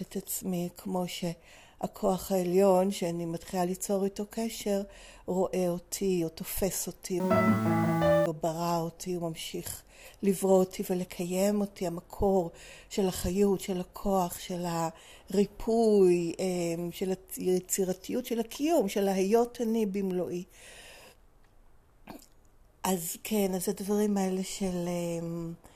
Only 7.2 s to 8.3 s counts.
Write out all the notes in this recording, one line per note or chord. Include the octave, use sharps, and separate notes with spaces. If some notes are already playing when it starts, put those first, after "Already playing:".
Already playing: F#3
A2 E5
A2
E3
E3
D5